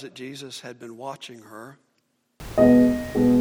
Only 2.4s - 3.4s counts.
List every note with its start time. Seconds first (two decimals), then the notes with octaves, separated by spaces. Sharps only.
2.58 B2 G#3 B3 D#5
3.15 B2 G#3 B3